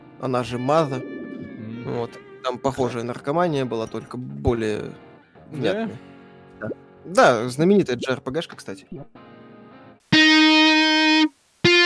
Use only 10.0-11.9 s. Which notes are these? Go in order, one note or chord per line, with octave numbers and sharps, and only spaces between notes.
D#4
F4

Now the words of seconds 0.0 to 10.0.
она же Mother. Mm. Вот. Там похожая наркомания была, только более внятная. Да, да знаменитая JRPG-шка, кстати.